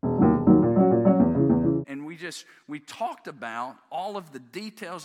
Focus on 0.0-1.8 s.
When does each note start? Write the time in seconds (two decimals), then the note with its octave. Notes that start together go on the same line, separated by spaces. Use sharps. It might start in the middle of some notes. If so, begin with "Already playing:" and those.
0.03 E1
0.18 D#2 D#3 F#3
0.33 E1
0.47 D#2 D#3 F#3
0.62 A#2
0.76 F#3 C#4 F#4
0.91 A#2
1.05 F#3 C#4 F#4
1.20 E2
1.35 C#3 E3
1.50 E2
1.63 C#3 E3